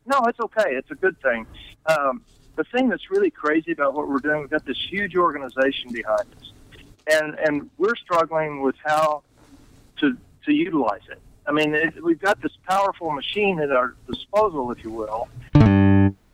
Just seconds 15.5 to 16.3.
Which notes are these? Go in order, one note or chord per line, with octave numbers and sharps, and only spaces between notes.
D3
A2
G2